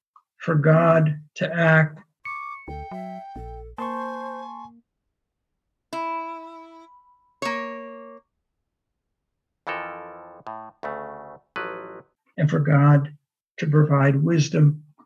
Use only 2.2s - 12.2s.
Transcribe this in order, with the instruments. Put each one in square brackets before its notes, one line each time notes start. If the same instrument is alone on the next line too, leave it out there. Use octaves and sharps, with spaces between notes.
[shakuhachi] C#6 [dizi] D6 [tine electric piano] C#7
[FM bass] D2 [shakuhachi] A4 [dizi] G5
[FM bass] F#3 [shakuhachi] E5
[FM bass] A#1 [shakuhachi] A4
[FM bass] A#3 [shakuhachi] C5 [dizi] G#5 [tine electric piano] A5 C6 C#6
[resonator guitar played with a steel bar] E4
A#3 C#5
[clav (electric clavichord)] F2 E3 F3 A4 A#4
A2
D2 C#3 A3
A1 F3 F#3 B4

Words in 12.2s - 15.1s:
and for God to provide wisdom